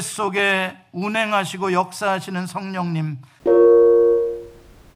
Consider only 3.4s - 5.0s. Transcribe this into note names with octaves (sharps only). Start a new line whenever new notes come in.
F4 A#4 C#5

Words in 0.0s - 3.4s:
속에 운행하시고 역사하시는 성령님